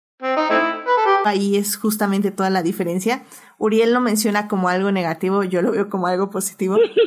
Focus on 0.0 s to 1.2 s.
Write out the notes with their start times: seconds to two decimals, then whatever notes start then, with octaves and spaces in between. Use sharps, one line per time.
0.22 C4
0.36 D#4
0.50 A3 C4 E4
0.88 B4
0.97 A4
1.06 G4